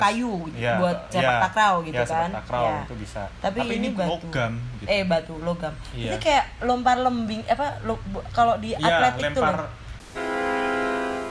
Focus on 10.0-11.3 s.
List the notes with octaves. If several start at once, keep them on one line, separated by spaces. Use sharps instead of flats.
G#3 C4 E4 F4 G4 B4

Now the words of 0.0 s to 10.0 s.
kayu Iya, buat atau- sepak iya, takraw gitu iya, sepak kan. takraw Iya. itu bisa. Tapi, ini, batu. logam gitu. Eh batu logam. Iya. Ini kayak lempar lembing apa kalau di Iya, atletik tuh lempar loh.